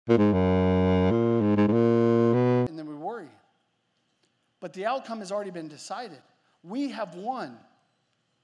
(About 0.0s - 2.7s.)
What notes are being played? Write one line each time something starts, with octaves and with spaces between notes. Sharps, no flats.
A#2
G#2
F#2
A#2
G#2
G#2
G#2
A#2
B2